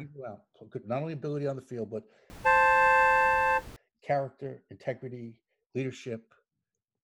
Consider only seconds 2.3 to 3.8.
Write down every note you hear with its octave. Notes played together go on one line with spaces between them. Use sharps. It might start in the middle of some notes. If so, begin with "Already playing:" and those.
C5 A5